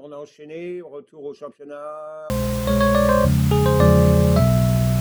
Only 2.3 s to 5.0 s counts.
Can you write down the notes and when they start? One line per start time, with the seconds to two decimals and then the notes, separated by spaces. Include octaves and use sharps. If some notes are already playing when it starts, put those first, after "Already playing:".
Already playing: C2 B2 G#3 C5
2.67 C2 B2 G#3 C#5
2.81 C#5
2.95 D5
3.09 C5
3.23 E2 C#3 F3 G#3
3.51 G#4
3.66 C5
3.80 E2 C#3 F3 G#3 D5
4.36 B1 B2 F#3 E5